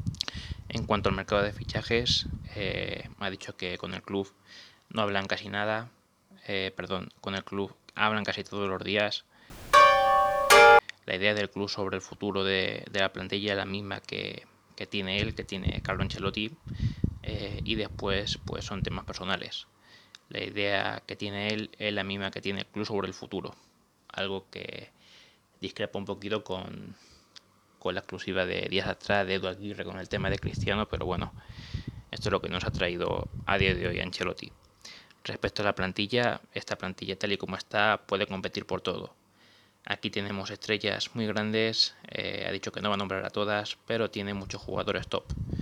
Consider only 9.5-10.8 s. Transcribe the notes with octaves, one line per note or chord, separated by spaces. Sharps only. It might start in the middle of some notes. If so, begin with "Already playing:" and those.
C#5 D5 G5
A#3 G#4 D5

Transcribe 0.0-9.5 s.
En cuanto al mercado de fichajes, eh, me ha dicho que con el club no hablan casi nada, eh, perdón, con el club hablan casi todos los días.